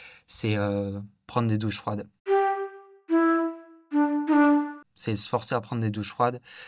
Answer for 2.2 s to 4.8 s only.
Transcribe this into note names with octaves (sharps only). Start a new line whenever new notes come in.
G4
E4
D4
D#4
D4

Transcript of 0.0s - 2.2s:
c'est euh, prendre des douches froides.